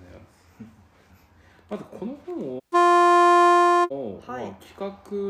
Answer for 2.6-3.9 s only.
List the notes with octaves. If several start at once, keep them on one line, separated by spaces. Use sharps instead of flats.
F4